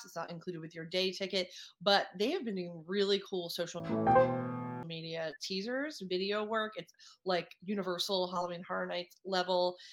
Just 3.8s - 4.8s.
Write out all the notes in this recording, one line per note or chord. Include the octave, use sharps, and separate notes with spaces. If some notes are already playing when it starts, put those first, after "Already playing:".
Already playing: A1
A2 E3 A3 E4
B2 G5
C5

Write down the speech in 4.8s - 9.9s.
media teasers, video work. It's like Universal Halloween Horror Nights level.